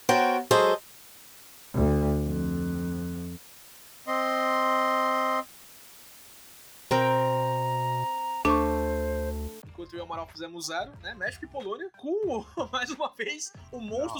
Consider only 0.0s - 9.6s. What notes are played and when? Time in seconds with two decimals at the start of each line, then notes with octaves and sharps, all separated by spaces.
0.09 B3 F#4 A#4 C5 C#5 G5
0.51 F#3 G#3 G#4 A4 C5 D#5
1.74 D2
2.26 F2
4.07 C4 D#5 C6
6.91 B2 C4 A#4 G5 A#5
8.45 D2 A3 D4 C5 C#6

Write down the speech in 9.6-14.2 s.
Enquanto eu e o Amaral fizemos 0, né? México e Polônia. Com, mais uma vez, o monstro Não.